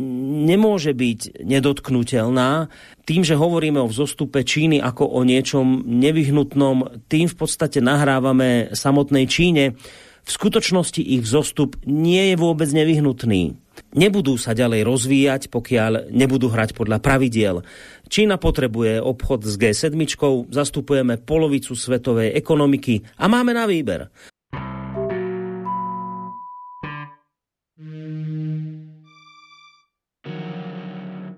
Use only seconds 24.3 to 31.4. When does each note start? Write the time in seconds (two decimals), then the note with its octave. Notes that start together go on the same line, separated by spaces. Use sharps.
24.53 C2 A2
24.94 G4 E5
25.09 A#2 F#3 F#4
25.66 B5
26.83 D3
27.76 D#3
29.02 D6
30.26 D3 D#3 F3 F#3 F#4 A#4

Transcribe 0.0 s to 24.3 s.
nemôže byť nedotknutelná. Tým, že hovoríme o vzostupe Číny ako o niečom nevyhnutnom, tým v podstate nahrávame samotnej Číne. V skutočnosti ich vzostup nie je vôbec nevyhnutný nebudú sa ďalej rozvíjať, pokiaľ nebudú hrať podľa pravidiel. Čína potrebuje obchod s G7, zastupujeme polovicu svetovej ekonomiky a máme na výber.